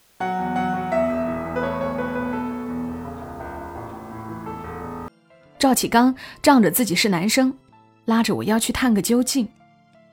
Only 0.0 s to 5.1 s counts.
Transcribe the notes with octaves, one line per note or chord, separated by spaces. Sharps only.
F#3 F#5
E2
F#3 F#5
F#3
E2 E5
E1
E3
E2
B4
A3 C#5
B1 C#5
B2 B4
B1 B4
B2 A4
B2
E2
E1
C#3
C#2
C#2
C#2
A1
A2
A2
E3
E1 A4
E1
E1